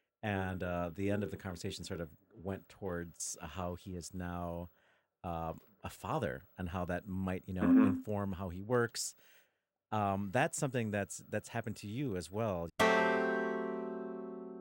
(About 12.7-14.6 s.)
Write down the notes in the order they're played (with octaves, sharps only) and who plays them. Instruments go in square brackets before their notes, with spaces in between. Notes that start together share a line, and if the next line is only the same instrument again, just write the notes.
[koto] F#3 A3 C4 G4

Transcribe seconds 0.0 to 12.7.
and uh, the end of the conversation sort of went towards how he is now um, a father and how that might you know Mhm. inform how he works. Um, that's something that's that's happened to you as well.